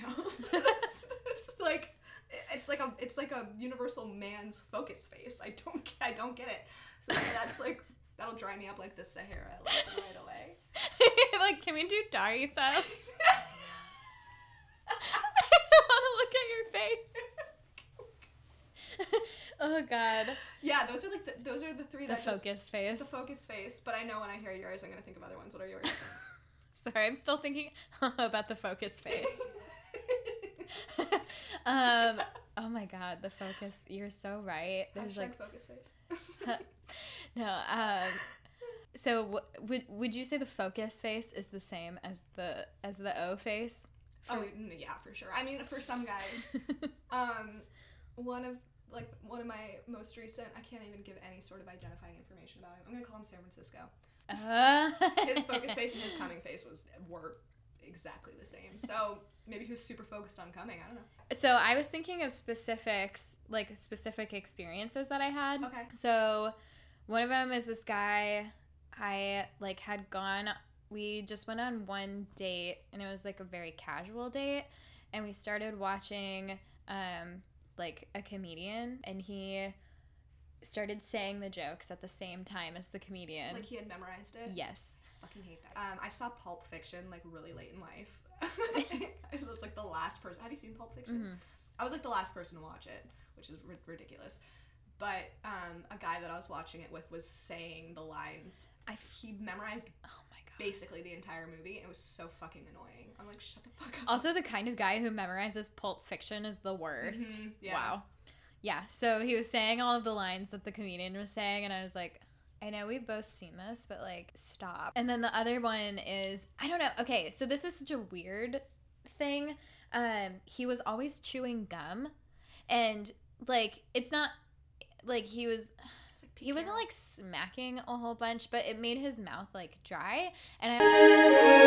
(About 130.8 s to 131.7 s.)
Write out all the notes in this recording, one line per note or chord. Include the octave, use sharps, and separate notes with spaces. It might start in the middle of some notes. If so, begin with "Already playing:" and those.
Already playing: D#4 G#4 D#5
C#4 A#4 C#5 G#5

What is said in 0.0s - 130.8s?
else. it's like it's like a it's like a universal man's focus face. I don't I don't get it. So that's like that'll dry me up like the Sahara like right away. like, can we do doggy style? I want to look at your face. oh god, Yeah, those are like the, those are the three the that just- focus face. the focus face. But I know when I hear yours, I'm gonna think of other ones. What are yours? Sorry, I'm still thinking about the focus face. um, oh my god, the focus. You're so right. There's Hashtag like focus face. no. Um, so w- would would you say the focus face is the same as the as the O face? Oh yeah, for sure. I mean, for some guys, um, one of like one of my most recent. I can't even give any sort of identifying information about him. I'm gonna call him San Francisco. Uh, His focus face and his coming face was were exactly the same. So maybe he was super focused on coming. I don't know. so I was thinking of specifics, like specific experiences that I had. Okay. So one of them is this guy I like had gone we just went on one date and it was like a very casual date and we started watching um like a comedian and he started saying the jokes at the same time as the comedian. Like he had memorized it. yes. Fucking hate that. Um, I saw Pulp Fiction like really late in life. I was like the last person. Have you seen Pulp Fiction? Mm-hmm. I was like the last person to watch it, which is ri- ridiculous. But um, a guy that I was watching it with was saying the lines. I He memorized oh my god. basically the entire movie. It was so fucking annoying. I'm like, shut the fuck up. Also, the kind of guy who memorizes Pulp Fiction is the worst. Mhm, yeah. Wow. Yeah, so he was saying all of the lines that the comedian was saying, and I was like, I know we've both seen this, but like, stop. And then the other one is, I don't know. Okay, so this is such a weird thing. Um, he was always chewing gum, and like, it's not like he was he wasn't like smacking a whole bunch, but it made his mouth like dry. And I